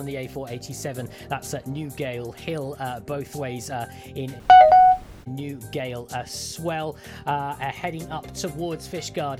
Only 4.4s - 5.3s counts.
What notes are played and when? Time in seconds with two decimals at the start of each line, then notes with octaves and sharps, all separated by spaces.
4.50 F#5
4.61 D#5
4.72 F#5